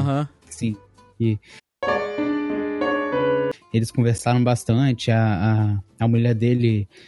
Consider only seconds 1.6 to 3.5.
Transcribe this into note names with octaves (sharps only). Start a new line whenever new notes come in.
C#5
G#3 D5
D4
G#3
D4 C#5
C#3 B4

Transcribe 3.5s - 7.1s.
eles conversaram bastante. A, a, a mulher dele